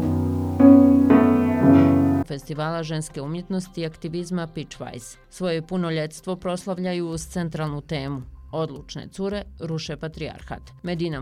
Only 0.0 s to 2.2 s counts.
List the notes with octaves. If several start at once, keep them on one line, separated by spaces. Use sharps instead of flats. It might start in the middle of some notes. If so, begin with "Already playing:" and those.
Already playing: F#2 D#3 B3
B3 C#4
A3 B3
F#2 C#3 E3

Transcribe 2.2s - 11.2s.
festivala ženske umjetnosti i aktivizma Pitchwise. Svoje punoljetstvo proslavljaju uz centralnu temu Odlučne cure ruše patrijarhat. Medina